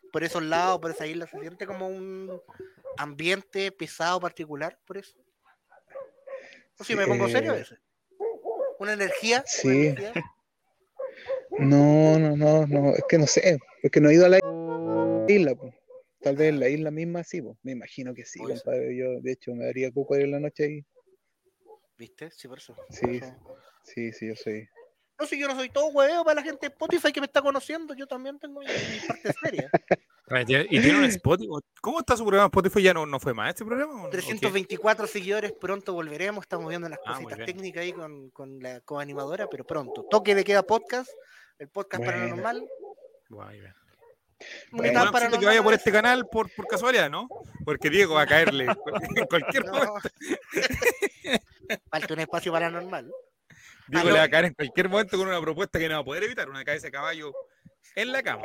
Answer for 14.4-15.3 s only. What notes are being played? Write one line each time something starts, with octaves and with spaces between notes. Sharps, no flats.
E3 C#5
A#4
A2 A4
A#4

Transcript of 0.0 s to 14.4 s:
por esos lados, por esa isla, ¿se siente como un ambiente pesado particular por eso? Si me pongo Eh, serio a veces. ¿Una energía? ¿Una sí. energía? no, no, no, no, es que no sé, es que no he ido a la